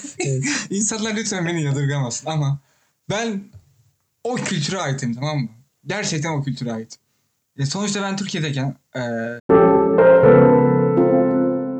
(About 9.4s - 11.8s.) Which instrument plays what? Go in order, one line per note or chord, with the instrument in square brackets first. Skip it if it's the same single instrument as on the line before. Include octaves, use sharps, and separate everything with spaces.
[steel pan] F3 G#3 C#4 F#4 [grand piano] G4 A4
[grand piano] A#4 C5
[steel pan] C#3 F3 G#3 B3 [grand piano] A4 B4
[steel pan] G#3 C4 F4 A#4